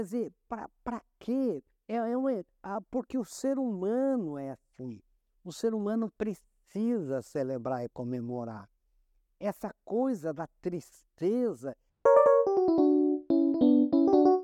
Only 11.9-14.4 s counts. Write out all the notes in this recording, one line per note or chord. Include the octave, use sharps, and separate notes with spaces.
A#4 C#5
D5
A#4 C#5
G4
F#4
E4
D4 F#4
C#4 E4
E4
B3 D4
C#4 E4
G4
D4 F#4
F#4